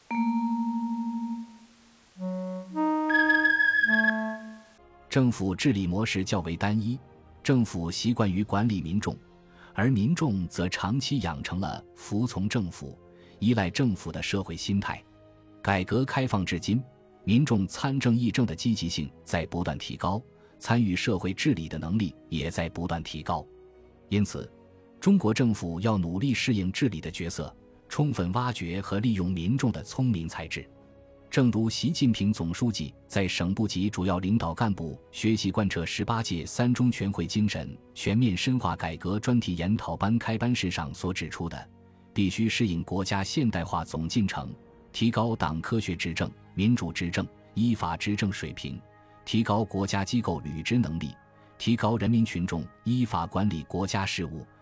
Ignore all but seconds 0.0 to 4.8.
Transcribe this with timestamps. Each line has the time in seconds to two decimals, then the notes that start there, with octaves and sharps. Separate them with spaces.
0.11 A3 A#3
2.18 F#3
2.73 D#4
3.10 G#6
3.85 A3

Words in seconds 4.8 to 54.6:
政府治理模式较为单一，政府习惯于管理民众，而民众则长期养成了服从政府、依赖政府的社会心态。改革开放至今，民众参政议政的积极性在不断提高，参与社会治理的能力也在不断提高。因此，中国政府要努力适应治理的角色，充分挖掘和利用民众的聪明才智。正如习近平总书记在省部级主要领导干部学习贯彻十八届三中全会精神全面深化改革专题研讨班开班式上所指出的，必须适应国家现代化总进程。提高党科学执政、民主执政、依法执政水平，提高国家机构履职能力，提高人民群众依法管理国家事务、